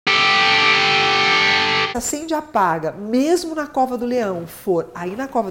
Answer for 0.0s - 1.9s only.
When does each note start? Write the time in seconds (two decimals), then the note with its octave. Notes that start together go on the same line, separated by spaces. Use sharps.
0.08 G4 A4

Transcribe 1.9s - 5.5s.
acende apaga, mesmo na cova do leão, for aí na cova